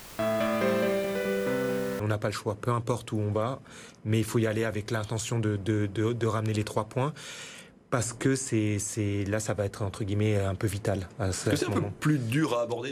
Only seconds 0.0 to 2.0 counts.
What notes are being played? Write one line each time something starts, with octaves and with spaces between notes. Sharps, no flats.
A2 E5
A2 D5
G3 C5
G3 D5
G3
B4
G3
C3 B4
G3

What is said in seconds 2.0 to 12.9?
On n'a pas le choix, peu importe où on va, mais il faut y aller avec l'intention de, de, de ramener les trois points parce que c'est, c'est là ça va être entre guillemets un peu vital. c'est un peu plus dur à aborder.